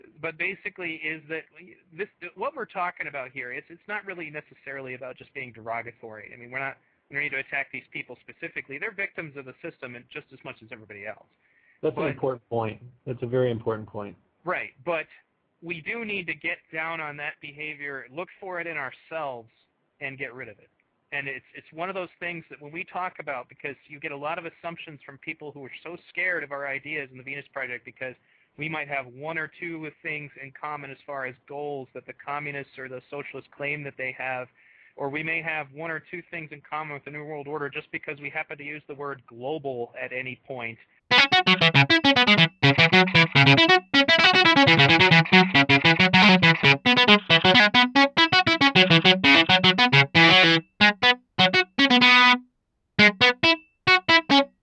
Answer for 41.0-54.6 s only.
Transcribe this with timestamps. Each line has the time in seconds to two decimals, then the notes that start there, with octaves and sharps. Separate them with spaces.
41.11 B3
41.18 C#4
41.32 F#4
41.47 F#3
41.61 E3
41.75 C#3
41.90 E4
42.05 C#4
42.16 B3
42.27 G#3
42.38 E3
42.63 C#3
42.78 E3
42.93 F#3
43.15 E3
43.36 C#3
43.47 C#3
43.58 E4
43.69 F#4
43.95 C#4
44.09 E4
44.19 E4
44.24 F#4
44.35 F#4
44.46 E4
44.57 C#4
44.68 E3
44.79 C#3
44.90 E3
45.01 F#3
45.12 E3
45.33 F#3
45.55 C#3
45.70 C#3
45.85 E3
46.00 F#3
46.14 F#3
46.22 G#3
46.29 F#3
46.43 E3
46.65 C#3
46.87 B3
46.97 B3
47.09 G#3
47.30 E3
47.45 F#3
47.55 B3
47.60 G#3
47.75 B3
47.96 C#4
48.18 E4
48.33 F#4
48.47 E4
48.61 C#4
48.76 F#3
48.91 E3
49.05 F#3
49.25 C#3
49.35 E3
49.50 F#3
49.64 F#3
49.79 B3
49.93 C#3
50.15 E3
50.29 F#3
50.43 E3
50.81 G#3
51.03 B3
51.39 F#3
51.54 F#4
51.79 C#4
51.90 B3
52.01 B3
52.99 G#3
53.21 B3
53.44 E4
53.88 F#4
54.09 E4
54.31 C#4